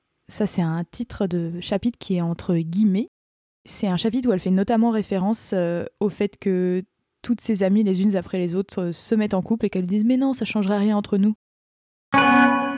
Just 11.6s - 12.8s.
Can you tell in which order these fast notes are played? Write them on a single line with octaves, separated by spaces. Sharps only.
C#4 B4 B3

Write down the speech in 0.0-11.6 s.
Ça, c'est un titre de chapitre qui est entre guillemets. C'est un chapitre où elle fait notamment référence euh, au fait que toutes ses amies, les unes après les autres, euh, se mettent en couple et qu'elles disent Mais non, ça changera rien entre nous.